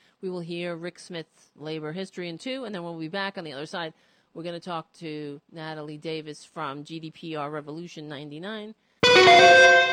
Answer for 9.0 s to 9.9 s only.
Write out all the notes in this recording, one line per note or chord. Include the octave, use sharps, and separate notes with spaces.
B4
F#4
F5
C5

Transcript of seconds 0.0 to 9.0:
we will hear Rick Smith's Labor History in two. And then we'll be back on the other side. We're going to talk to Natalie Davis from GDPR Revolution 99.